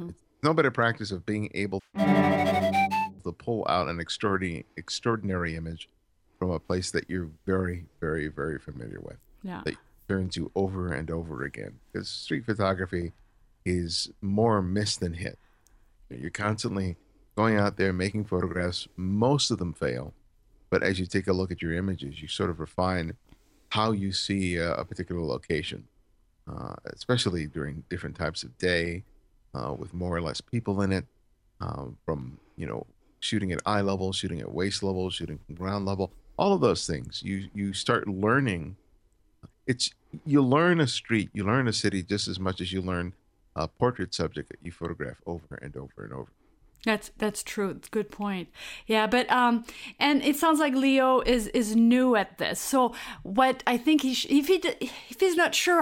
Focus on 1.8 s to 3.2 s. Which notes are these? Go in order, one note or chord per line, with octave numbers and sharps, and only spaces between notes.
F#2 D3 G3 E5
F#5
E5
F#5
E5
F#5
E5
F#5
E5
G5
A5